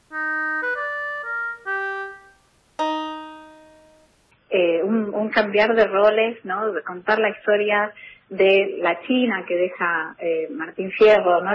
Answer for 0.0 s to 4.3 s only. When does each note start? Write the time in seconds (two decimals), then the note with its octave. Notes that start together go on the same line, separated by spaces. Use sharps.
0.12 D#4
0.62 B4
0.76 D5
1.24 A#4
1.66 G4
2.79 D#4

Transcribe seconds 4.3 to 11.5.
eh, un, un, cambiar de roles, ¿no? De contar la historia de la China que deja eh, Martín Fierro, ¿no?